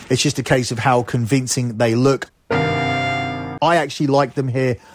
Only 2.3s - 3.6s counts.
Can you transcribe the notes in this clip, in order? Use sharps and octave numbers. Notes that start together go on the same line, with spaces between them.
G#1 G2 C3 A#4 F5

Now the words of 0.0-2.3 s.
It's just a case of how convincing they look.